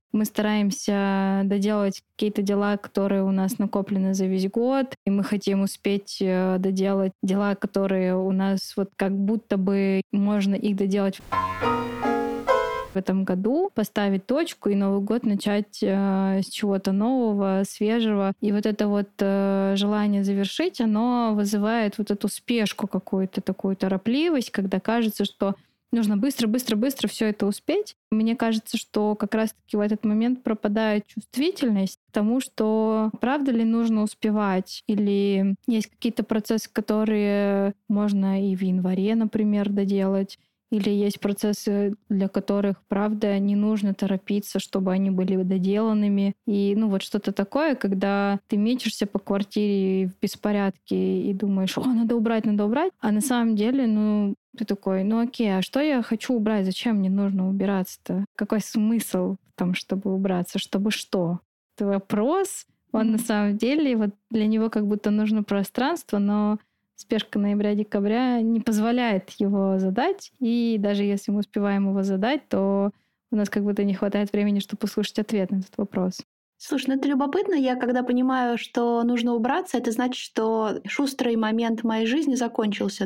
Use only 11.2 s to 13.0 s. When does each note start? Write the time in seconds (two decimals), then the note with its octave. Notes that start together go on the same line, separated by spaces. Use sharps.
11.32 F#2 C6
11.61 A#1 B3 A#4 A#5 D#6
12.02 A#3 C#4 G#4
12.47 A4 B4 C5 E5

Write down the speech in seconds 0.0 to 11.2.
Мы стараемся доделать какие-то дела, которые у нас накоплены за весь год, и мы хотим успеть э, доделать дела, которые у нас вот как будто бы можно их доделать в